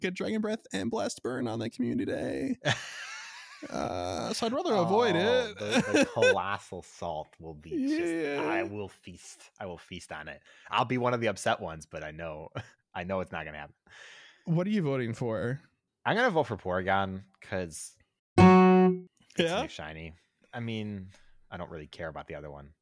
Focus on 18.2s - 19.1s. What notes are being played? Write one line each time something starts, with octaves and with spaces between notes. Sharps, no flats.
F#3 F#4